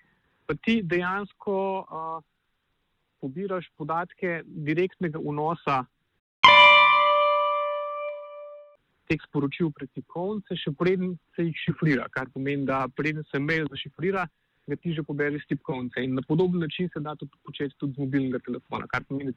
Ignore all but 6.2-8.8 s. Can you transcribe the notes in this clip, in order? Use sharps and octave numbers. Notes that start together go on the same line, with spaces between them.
D5 B5 C6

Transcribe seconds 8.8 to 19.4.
teh sporočil prek tipkovnice, še preden se jih šifrira, kar pomeni, da preden se mail zašifrira, ga ti že pobereš s tipkovnice. In na podoben način se da to početi tudi z mobilnega telefona, kar pomeni, da